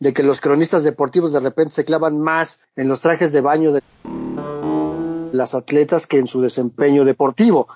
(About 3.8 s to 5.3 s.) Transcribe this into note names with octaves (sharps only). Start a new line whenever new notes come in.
D1
D3
D#2
E3